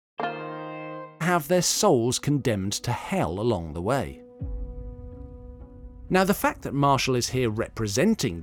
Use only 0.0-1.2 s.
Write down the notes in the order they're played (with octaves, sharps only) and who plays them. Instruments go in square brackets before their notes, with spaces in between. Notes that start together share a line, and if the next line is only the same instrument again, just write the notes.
[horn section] D#3 [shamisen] A#3 F4 [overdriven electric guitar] C5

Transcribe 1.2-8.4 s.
have their souls condemned to hell along the way. Now, the fact that Marshall is here representing